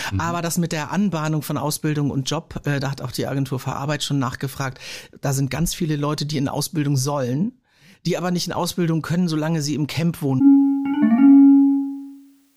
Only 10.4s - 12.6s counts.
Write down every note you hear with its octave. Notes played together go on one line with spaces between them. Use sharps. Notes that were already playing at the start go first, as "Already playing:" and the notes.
Already playing: C#4
C#4
D4
A3
A#3
C#4